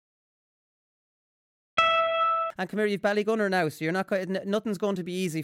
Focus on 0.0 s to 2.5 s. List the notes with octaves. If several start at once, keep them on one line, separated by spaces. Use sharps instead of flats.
E5